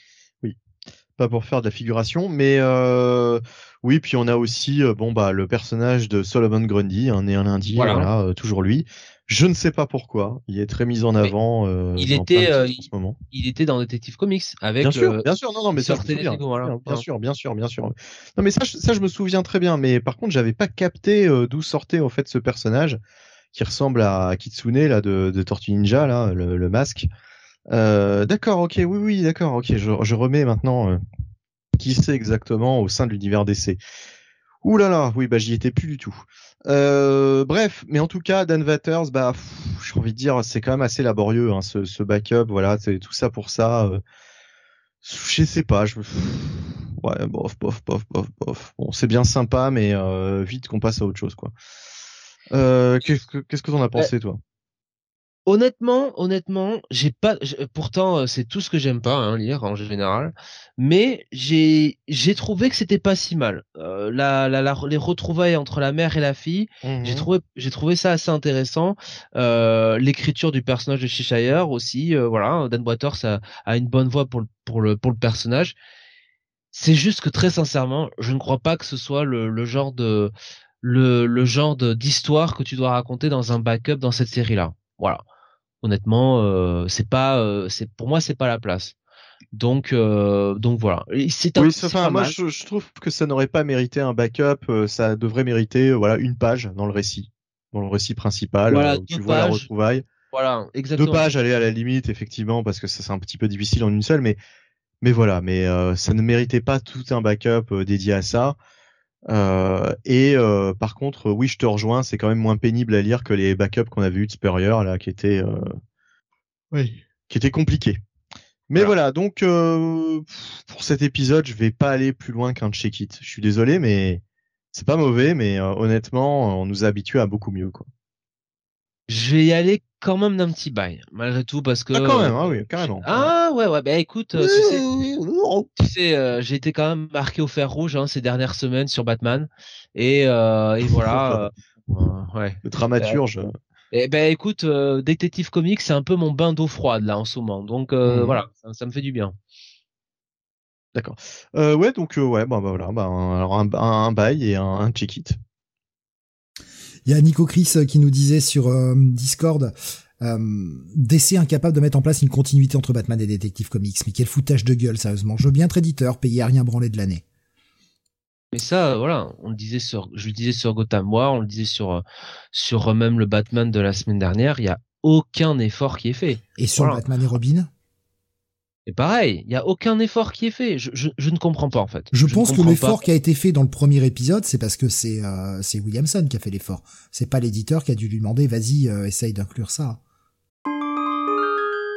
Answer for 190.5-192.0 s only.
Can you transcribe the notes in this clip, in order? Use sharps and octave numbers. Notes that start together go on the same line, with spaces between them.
D4 C6
D6
D4 D#6
C6
D6
G#4 D#6
F6
G6
G#4 G#6
G6